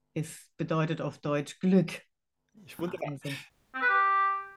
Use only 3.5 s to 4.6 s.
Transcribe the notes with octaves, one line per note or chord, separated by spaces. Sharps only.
C4
B4
G4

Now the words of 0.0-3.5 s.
ist, bedeutet auf Deutsch Glück. Ich wundere also.